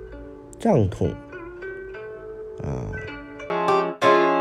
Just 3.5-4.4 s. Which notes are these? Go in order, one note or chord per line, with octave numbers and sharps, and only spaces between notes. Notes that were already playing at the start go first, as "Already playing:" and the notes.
Already playing: F3 G#3 C#4 E4
G4
F3 G#3 C#4 E4 F4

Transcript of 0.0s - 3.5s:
胀痛啊